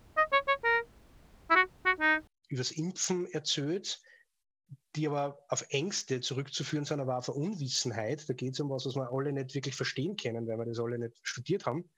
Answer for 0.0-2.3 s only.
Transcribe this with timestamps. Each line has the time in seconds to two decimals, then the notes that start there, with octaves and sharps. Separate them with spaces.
0.17 D#5
0.32 C#5
0.48 C#5
0.64 A#4
1.50 E4
1.55 F#4
1.86 F#4
2.00 D#4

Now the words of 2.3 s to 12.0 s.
übers Impfen erzählt, die aber auf Ängste zurückzuführen sind, aber auch auf Unwissenheit. Da geht es um was, was wir alle nicht wirklich verstehen können, weil wir das alle nicht studiert haben.